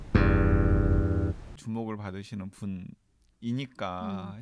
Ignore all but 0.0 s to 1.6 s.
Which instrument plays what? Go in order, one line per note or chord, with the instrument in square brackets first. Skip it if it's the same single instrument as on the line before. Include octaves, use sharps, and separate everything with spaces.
[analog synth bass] F1 [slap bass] E2 G2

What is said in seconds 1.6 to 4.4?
주목을 받으시는 분 이니까 음.